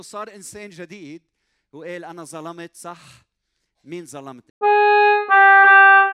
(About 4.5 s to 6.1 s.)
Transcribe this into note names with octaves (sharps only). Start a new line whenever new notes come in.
G#4
G4
G4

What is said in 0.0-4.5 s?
صار إنسان جديد وقال أنا ظلمت صح؟ مين ظلمت؟